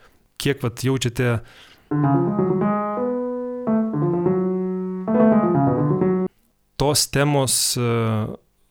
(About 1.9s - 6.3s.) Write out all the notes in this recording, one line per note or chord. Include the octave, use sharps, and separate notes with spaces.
D3
C#3
F3
G#3
F#3
F#3
G#3
B3
A3
D3
F3
F3
F#3
A3
B3
A3
G#3
F3
C#3
B2
D3
F#3
F#3